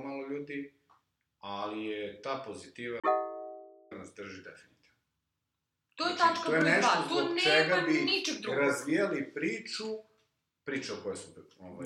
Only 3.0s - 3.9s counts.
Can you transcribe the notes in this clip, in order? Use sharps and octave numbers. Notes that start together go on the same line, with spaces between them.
E4 G4 A4 D#5 F#5